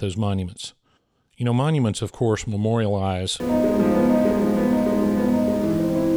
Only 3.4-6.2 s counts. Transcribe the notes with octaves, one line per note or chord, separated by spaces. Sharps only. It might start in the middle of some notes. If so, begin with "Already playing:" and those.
Already playing: F3 G#3 B3
D#4
G#3
F3
B3
D#4
G#3
F3
B3
D#4
G#3
F3
B3
D#4
G#3
E3
C4
E4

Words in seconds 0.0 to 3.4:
those monuments. You know, monuments, of course, memorialize